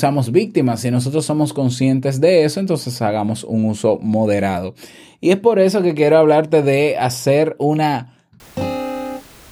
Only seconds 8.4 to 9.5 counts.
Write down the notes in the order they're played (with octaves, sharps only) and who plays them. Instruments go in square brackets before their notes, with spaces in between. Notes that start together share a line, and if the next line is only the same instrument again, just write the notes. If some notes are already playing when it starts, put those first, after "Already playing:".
[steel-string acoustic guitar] C4 D4 G#4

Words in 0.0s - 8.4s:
seamos víctimas. Si nosotros somos conscientes de eso, entonces hagamos un uso moderado. Y es por eso que quiero hablarte de hacer una...